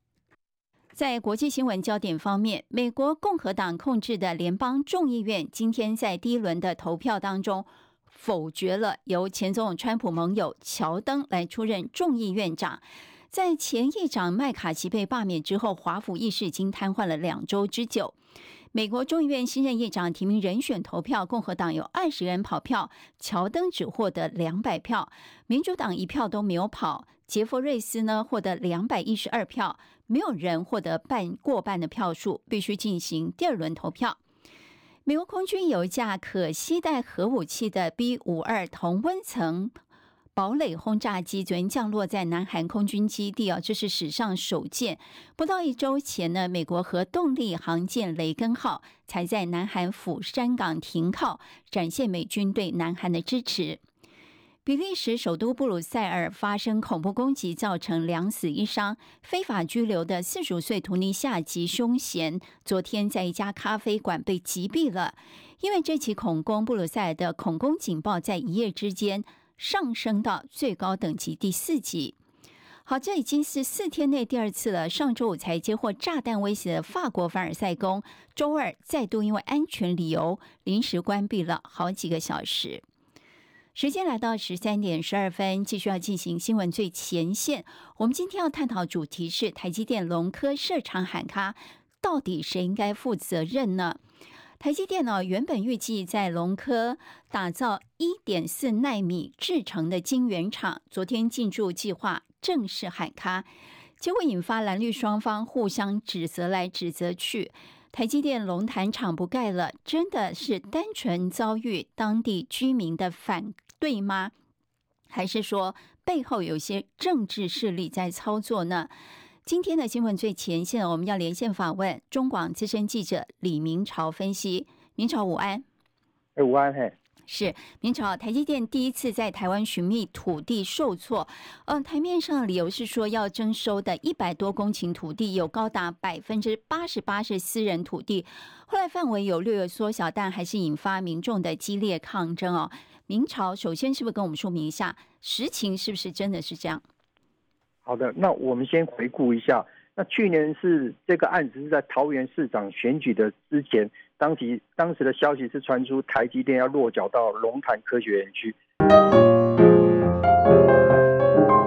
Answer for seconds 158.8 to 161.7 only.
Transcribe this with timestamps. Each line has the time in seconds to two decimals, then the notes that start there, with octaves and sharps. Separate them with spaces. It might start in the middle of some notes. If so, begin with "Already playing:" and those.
Already playing: D#3 G3
158.90 D#5
159.12 A#2 C#5
159.57 F3 G#3
160.02 F2
160.23 F5
160.45 C3 F3 G#3 C#5
160.68 C5
160.90 C3 C5
161.20 C#5
161.34 D#3 G#3
161.49 C6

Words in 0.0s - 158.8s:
在国际新闻焦点方面，美国共和党控制的联邦众议院今天在第一轮的投票当中否决了由前总统川普盟友乔登来出任众议院长。在前议长麦卡锡被罢免之后，华府议事已经瘫痪了两周之久。美国众议院新任议长提名人选投票，共和党有二十人跑票，乔登只获得两百票；民主党一票都没有跑。杰弗瑞斯呢获得两百一十二票，没有人获得半过半的票数，必须进行第二轮投票。美国空军有一架可携带核武器的 B 五二同温层。堡垒轰炸机昨天降落在南韩空军基地啊，这是史上首见。不到一周前呢，美国核动力航舰雷根号才在南韩釜山港停靠，展现美军对南韩的支持。比利时首都布鲁塞尔发生恐怖攻击，造成两死一伤。非法拘留的四十岁图尼夏籍凶嫌，昨天在一家咖啡馆被击毙了。因为这起恐攻，布鲁塞尔的恐攻警报在一夜之间。上升到最高等级第四级。好，这已经是四天内第二次了。上周五才接获炸弹威胁的法国凡尔赛宫，周二再度因为安全理由临时关闭了好几个小时。时间来到十三点十二分，继续要进行新闻最前线。我们今天要探讨主题是台积电龙科设厂喊卡，到底谁应该负责任呢？台积电呢原本预计在龙科打造一点四奈米制程的晶圆厂，昨天进驻计划正式喊卡，结果引发蓝绿双方互相指责来指责去。台积电龙潭厂不盖了，真的是单纯遭遇当地居民的反对吗？还是说背后有些政治势力在操作呢？今天的新闻最前线，我们要连线访问中广资深记者李明朝分析。明朝午安，哎，午安嘿，是明朝。台积电第一次在台湾寻觅土地受挫，嗯，台面上的理由是说要征收的一百多公顷土地有高达百分之八十八是私人土地，后来范围有略有缩小，但还是引发民众的激烈抗争哦。明朝首先是不是跟我们说明一下实情是不是真的是这样？好的，那我们先回顾一下。那去年是这个案子是在桃园市长选举的之前，当时当时的消息是传出台积电要落脚到龙潭科学园区。